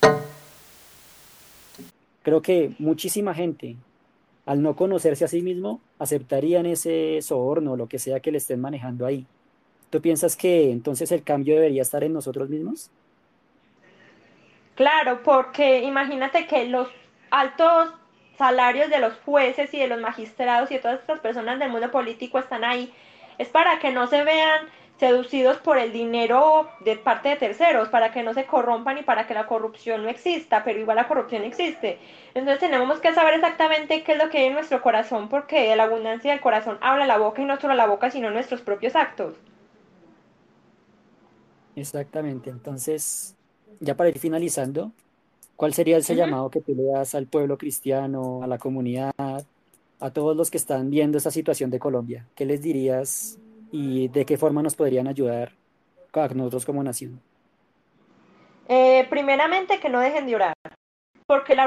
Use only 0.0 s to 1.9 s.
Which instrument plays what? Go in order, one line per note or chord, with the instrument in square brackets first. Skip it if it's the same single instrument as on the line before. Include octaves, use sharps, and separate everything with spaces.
[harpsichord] D3 D#5 F#5 C6